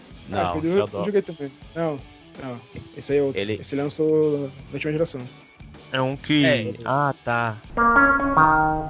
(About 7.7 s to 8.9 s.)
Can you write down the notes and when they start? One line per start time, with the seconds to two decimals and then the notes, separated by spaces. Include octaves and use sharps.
7.77 A#3
7.96 C#4
8.20 C#4
8.37 D#3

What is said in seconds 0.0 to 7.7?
Ah, Não, eu, eu joguei também. Não, não. Esse aí é outro. Ele- Esse lançou na última geração. É um que. É, ele- Ah, tá.